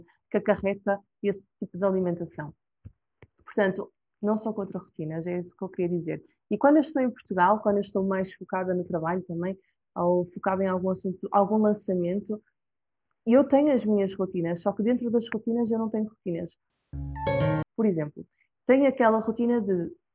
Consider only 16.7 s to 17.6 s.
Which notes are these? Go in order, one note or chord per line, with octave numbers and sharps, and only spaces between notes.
C#2 C#3
A5
A#2 C#3 C5 C#5
A2 D#3